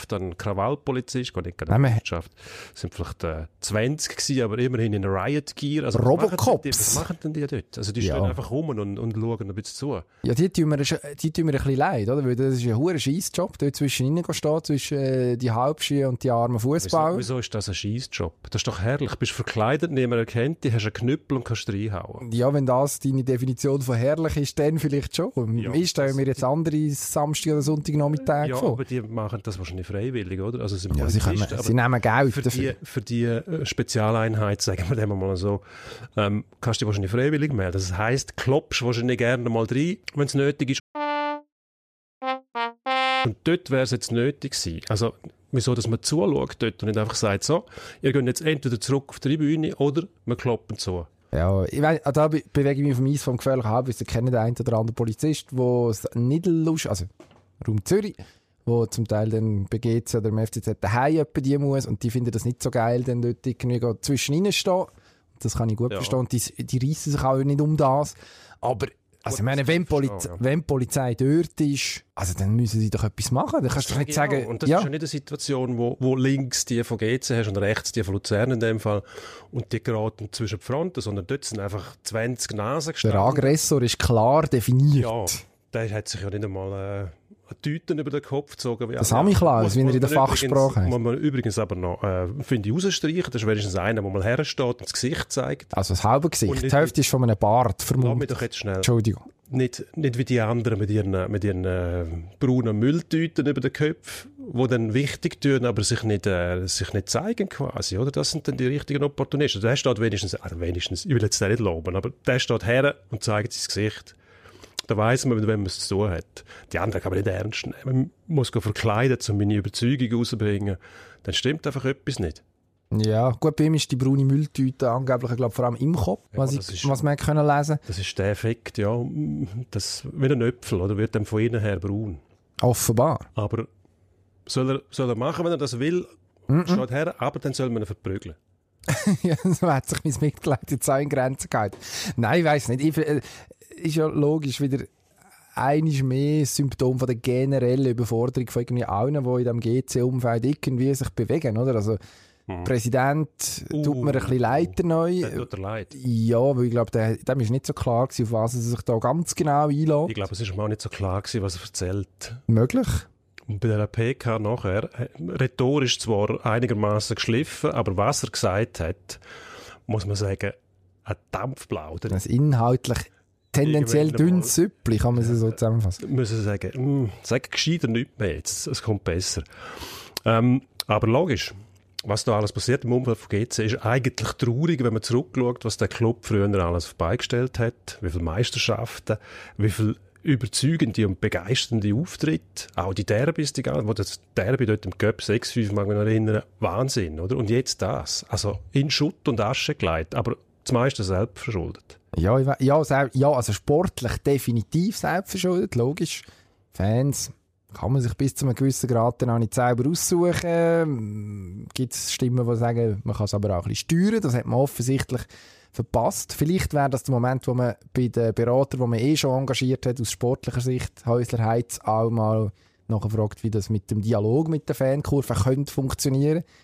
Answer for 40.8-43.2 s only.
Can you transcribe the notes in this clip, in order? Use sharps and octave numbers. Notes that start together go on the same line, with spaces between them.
D4
C4
A#3
C4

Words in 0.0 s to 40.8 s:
ein Krawallpolizist, geht nicht Nein, geschafft. Es sind vielleicht äh, 20 gewesen, aber immerhin in Riot Gear. Also, Robocops. Was machen, die, was machen denn die dort? Also die Ja. stehen einfach rum und, und schauen ein bisschen zu. Ja, die tun mir, die tun mir ein bisschen leid, oder? Weil das ist ein hoher Scheissjob, dort zwischen ihnen stehen, zwischen äh, die Halbschuhe und die armen Wieso, Fußballer. wieso ist das ein Scheissjob? Das ist doch herrlich. Du bist verkleidet, niemand erkennt dich, hast einen Knüppel und kannst reinhauen. Ja, wenn das deine Definition von herrlich ist, dann vielleicht schon. Ja, ich stelle mir jetzt andere Samstag- oder Sonntagnachmittage Ja, vor. aber die machen das wahrscheinlich freiwillig, oder? Also Ja, sie, können, sie nehmen Geld für dafür. die, für die äh, Spezialeinheit, sagen wir dem mal so, ähm, kannst du dich wahrscheinlich freiwillig melden. Das heisst, klopfst wahrscheinlich gerne mal rein, wenn es nötig ist.